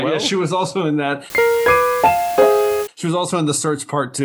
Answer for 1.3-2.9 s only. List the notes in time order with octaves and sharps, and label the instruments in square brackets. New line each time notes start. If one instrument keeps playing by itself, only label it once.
[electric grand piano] A#4 C7
[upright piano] B4 D6 [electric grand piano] G#6 C7 D#7
[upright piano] F5 E7 [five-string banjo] A5
[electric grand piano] G#4 [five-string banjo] C5 E5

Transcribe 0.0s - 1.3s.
well? Yeah, she was also in that.